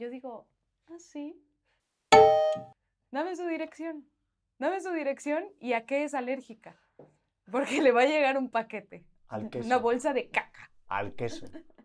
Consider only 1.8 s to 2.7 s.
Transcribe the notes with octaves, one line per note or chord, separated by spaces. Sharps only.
A4 D#5 G5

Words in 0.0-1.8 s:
Yo digo, ah, sí.